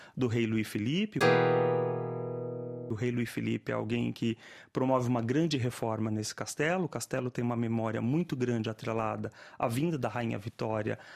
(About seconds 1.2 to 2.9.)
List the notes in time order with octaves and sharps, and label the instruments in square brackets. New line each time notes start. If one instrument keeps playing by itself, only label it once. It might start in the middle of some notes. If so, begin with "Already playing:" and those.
[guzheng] B2 E3 A#3 B3 G4 G#4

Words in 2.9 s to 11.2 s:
O rei Louis Philippe é alguém que promove uma grande reforma nesse castelo. O castelo tem uma memória muito grande atrelada à vinda da rainha Vitória